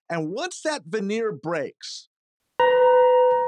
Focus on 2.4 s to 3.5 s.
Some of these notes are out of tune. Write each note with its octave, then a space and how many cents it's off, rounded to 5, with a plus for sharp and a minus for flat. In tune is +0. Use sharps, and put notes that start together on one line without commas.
B4 +30 A#5 +10